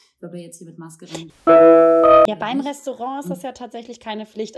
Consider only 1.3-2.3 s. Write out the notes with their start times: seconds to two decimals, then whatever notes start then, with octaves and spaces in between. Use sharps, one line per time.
1.47 E4 B4 E5 E6
2.03 D#5 D#6